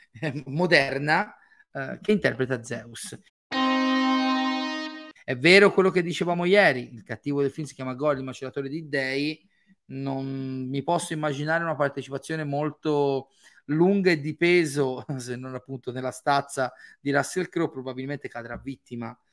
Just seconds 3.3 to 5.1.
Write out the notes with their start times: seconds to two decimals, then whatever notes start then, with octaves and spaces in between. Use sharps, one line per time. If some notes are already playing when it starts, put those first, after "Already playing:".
3.53 C4 D#4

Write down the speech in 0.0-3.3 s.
eh, moderna, uh, che interpreta Zeus.